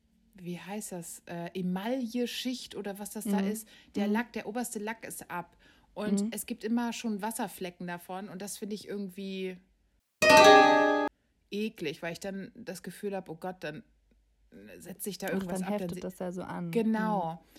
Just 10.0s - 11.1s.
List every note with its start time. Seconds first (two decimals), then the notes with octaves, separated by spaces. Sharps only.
10.22 D#5
10.29 D4
10.37 G4
10.44 G#4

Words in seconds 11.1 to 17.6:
eklig, weil ich dann das Gefühl habe, oh Gott, dann setzt sich da Ach, irgendwas dann ab. heftet sie- das ja so an. Genau.